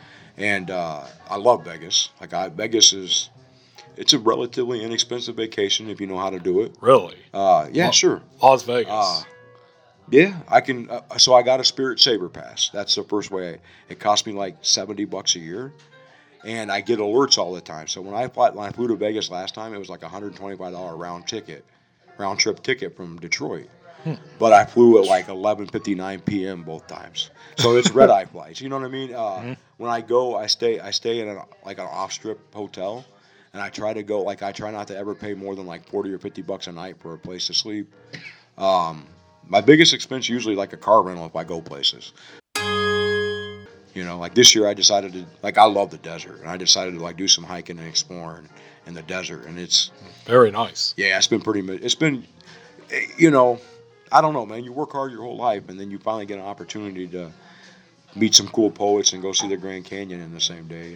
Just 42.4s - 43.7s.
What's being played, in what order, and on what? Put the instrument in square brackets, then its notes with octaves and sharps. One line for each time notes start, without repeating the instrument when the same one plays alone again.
[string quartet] G2 C6 G#6 [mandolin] G#4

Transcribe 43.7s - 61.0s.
You know, like this year I decided to like I love the desert and I decided to like do some hiking and exploring in the desert and it's Very nice. yeah it's been pretty it's been eh, you know I don't know man you work hard your whole life and then you finally get an opportunity to meet some cool poets and go see the Grand Canyon in the same day you